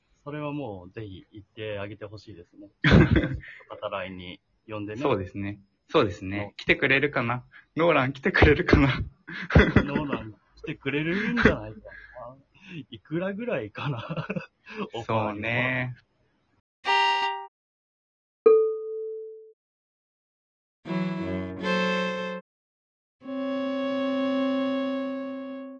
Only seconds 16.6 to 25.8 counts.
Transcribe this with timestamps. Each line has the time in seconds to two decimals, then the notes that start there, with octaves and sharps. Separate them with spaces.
16.85 G4 A#5
18.46 A4
20.86 E3 F#3 E4
21.23 F#2
21.61 F#3 A4 C5
23.25 C4 C#5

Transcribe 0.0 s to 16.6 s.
それはもうぜひ言ってあげてほしいですね。語らいに呼んでね。そうですね。そうですね。来てくれるかな？ノーラン来てくれるかな？ノーラン来てくれるんじゃないかな？いくらぐらいかな？そうね。